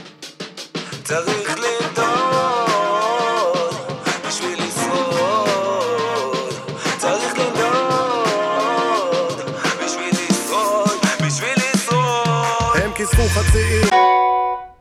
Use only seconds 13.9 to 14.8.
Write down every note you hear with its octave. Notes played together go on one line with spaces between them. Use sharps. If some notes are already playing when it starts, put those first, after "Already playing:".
F#4 B4 C#5 F#5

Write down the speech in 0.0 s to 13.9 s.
צריך חצי